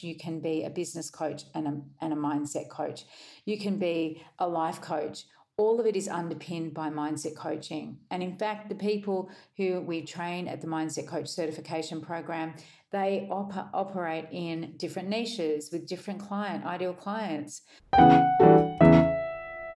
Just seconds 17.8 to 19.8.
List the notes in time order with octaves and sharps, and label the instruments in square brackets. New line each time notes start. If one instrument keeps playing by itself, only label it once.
[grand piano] G5
[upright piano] C#3 E3 B3 [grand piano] F#5
[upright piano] E3 G3 D4 F#4 A4
[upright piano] E2 C#3 E3 [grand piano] E5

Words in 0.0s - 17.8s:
You can be a business coach and a, and a mindset coach. You can be a life coach all of it is underpinned by mindset coaching. And in fact, the people who we train at the Mindset Coach Certification Program, they op- operate in different niches with different client, ideal clients